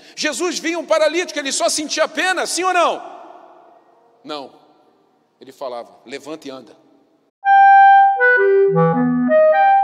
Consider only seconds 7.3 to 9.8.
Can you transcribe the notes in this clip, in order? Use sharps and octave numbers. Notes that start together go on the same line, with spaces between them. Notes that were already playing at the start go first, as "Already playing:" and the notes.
G5
B4
G4
E3
B3
D#5
G5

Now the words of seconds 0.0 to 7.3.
Jesus via um paralítico, ele só sentia pena, sim ou não? Não. Ele falava: levanta e anda.